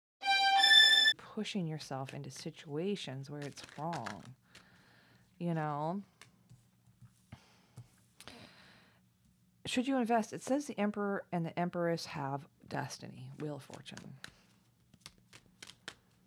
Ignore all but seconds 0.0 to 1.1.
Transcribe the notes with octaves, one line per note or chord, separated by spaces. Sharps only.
G5
A6